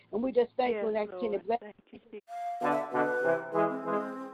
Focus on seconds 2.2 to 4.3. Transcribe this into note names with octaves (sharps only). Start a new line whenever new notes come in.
F5
B2 D3 F5
E5
B2 D3 B4
C3 E3
E3 G#3 G#4
C4
E3 G#3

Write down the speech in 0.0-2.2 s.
And we just thank Yes, you and that continue to bless Thank you, Jesus.